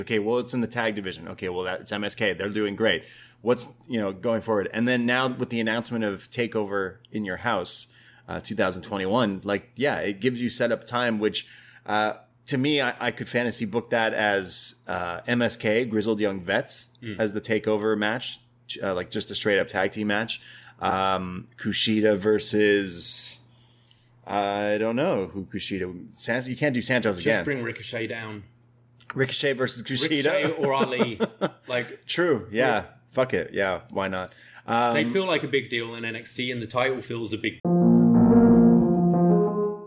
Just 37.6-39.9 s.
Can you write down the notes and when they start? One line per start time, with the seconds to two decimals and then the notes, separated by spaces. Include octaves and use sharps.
37.65 F3
37.81 A#2
37.98 A#2
38.14 B1
38.31 A#3
38.48 F3
38.64 D2
38.81 F3
38.97 F3
39.13 F3
39.29 G#3
39.47 G#3